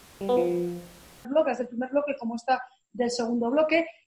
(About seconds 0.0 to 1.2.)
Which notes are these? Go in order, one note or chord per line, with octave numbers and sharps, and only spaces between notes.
G3
B3
F3